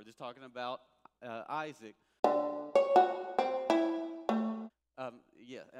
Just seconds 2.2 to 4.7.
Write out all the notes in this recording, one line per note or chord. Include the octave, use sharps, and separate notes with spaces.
D3
C#5
F#4
C4
E4
A3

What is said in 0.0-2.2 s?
Just talking about uh, Isaac,